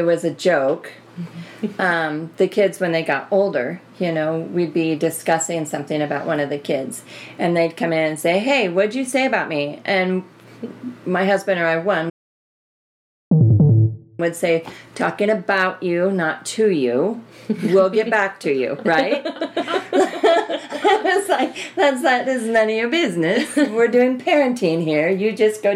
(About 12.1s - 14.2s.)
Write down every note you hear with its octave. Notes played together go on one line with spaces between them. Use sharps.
D#3
A2
G#2
D3
A2